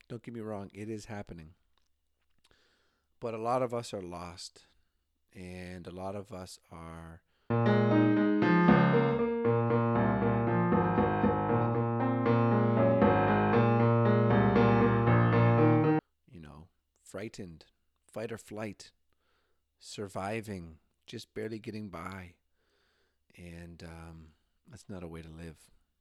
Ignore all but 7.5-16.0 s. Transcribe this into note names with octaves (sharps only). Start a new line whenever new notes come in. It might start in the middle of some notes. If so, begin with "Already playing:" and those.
Already playing: A#2
G#3
D#4
G#3
F3
C#2
A#3
A#3
A#2
A#2
C2
A#2
F3
G#1
G#1
G#1
A#2
A#2
C4
A#2
G#3
F#2
G#1
G#3
A#2
A#2
G#3
C2
A#2
A#2
A#1
A#2
D#3
D#3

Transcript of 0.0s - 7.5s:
Don't get me wrong, it is happening. But a lot of us are lost, and a lot of us are,